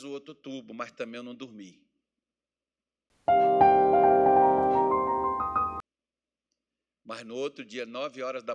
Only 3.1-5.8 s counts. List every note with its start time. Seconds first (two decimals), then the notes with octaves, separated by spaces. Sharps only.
3.27 C3 D#3 G3 C4 G4 F5
3.61 G5
3.93 F5
4.03 G5
4.10 F5
4.26 G5
4.36 G5
4.41 A#5
4.58 G5
4.75 A#5
4.91 C6
5.07 A#5
5.24 C6
5.40 D#6
5.56 D#6